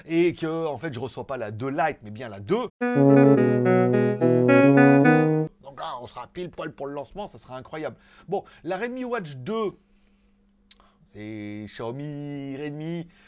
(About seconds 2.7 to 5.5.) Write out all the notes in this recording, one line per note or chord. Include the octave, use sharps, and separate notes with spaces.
B3
C#3
A3
B3
A3
B2 G#3
F#3
G#3
B2 E3
C#4
C#3
B3
D#3 B3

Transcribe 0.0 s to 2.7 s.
Et que, en fait, je reçois pas la 2 Lite, mais bien la 2.